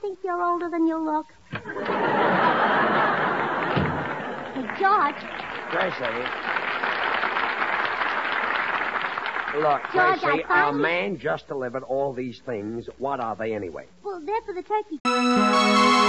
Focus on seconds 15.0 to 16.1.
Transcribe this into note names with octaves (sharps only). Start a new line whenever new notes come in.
B3 E6
G#3
C#6
G#3
C6